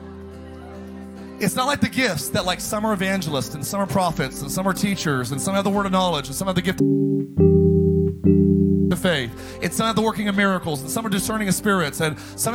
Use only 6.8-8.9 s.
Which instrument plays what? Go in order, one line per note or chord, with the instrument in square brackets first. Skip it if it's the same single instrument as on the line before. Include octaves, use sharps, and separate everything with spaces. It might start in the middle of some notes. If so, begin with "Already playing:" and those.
Already playing: [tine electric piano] D3 G3 C#4 G4
F2 E3 G3 D4 G4
F2 E3 G3 D4 G4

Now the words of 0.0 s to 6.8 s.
It's not like the gifts that like some are evangelists and some are prophets and some are teachers and some have the word of knowledge and some have the gift